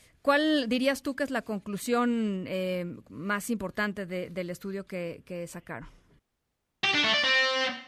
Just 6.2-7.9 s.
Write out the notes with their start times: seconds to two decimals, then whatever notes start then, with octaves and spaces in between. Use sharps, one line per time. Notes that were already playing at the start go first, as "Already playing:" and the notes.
6.84 G4
6.94 D4
7.04 A3
7.14 D5
7.23 C4